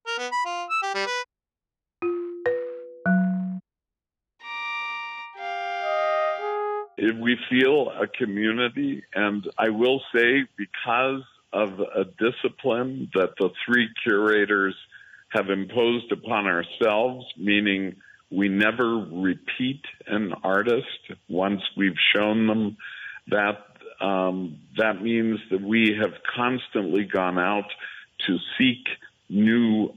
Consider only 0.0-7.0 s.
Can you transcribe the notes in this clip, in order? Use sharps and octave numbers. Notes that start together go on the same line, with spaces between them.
A#4
B3
B5
F4
E6
G4
G3
B4
F4
B4
F#3
A#5 D6
G4 F5
D#5
G#4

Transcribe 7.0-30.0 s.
We feel a community, and I will say because of a discipline that the three curators have imposed upon ourselves, meaning we never repeat an artist once we've shown them that. Um, that means that we have constantly gone out to seek new